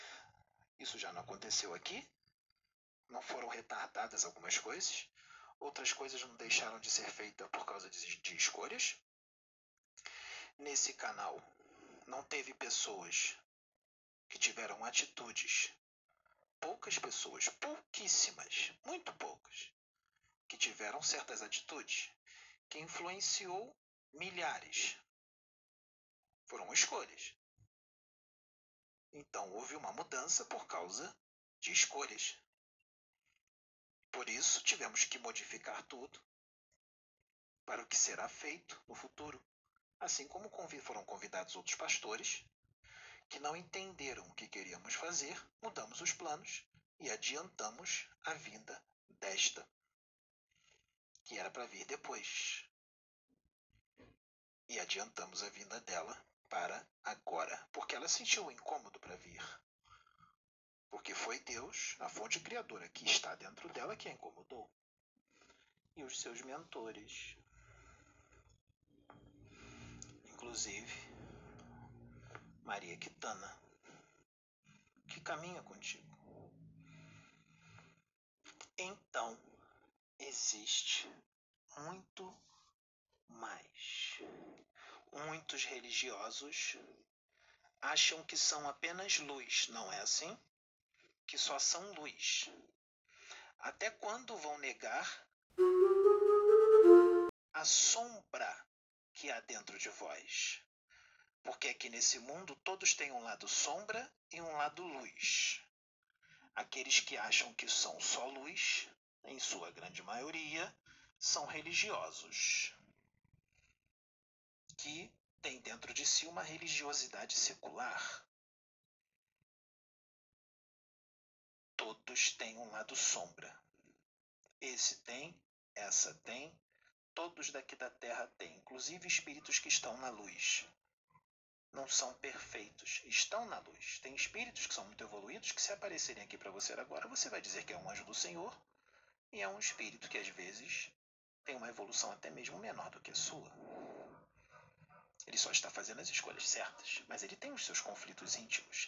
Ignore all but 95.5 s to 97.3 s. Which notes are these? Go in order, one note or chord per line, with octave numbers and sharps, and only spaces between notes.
F#4
G4
G#4
G#4
A4
A4
A4
F4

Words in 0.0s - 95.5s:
Isso já não aconteceu aqui? Não foram retardadas algumas coisas? Outras coisas não deixaram de ser feitas por causa de, de escolhas? Nesse canal, não teve pessoas que tiveram atitudes poucas pessoas, pouquíssimas, muito poucas, que tiveram certas atitudes que influenciou milhares. Foram escolhas. Então houve uma mudança por causa de escolhas. Por isso tivemos que modificar tudo para o que será feito no futuro. Assim como foram convidados outros pastores que não entenderam o que queríamos fazer, mudamos os planos e adiantamos a vinda desta, que era para vir depois. E adiantamos a vinda dela para agora, porque ela sentiu o incômodo para vir. Porque foi Deus, a fonte criadora que está dentro dela, que a incomodou. E os seus mentores. Inclusive, Maria Quitana, que caminha contigo. Então, existe muito mais. Muitos religiosos acham que são apenas luz, não é assim? Que só são luz. Até quando vão negar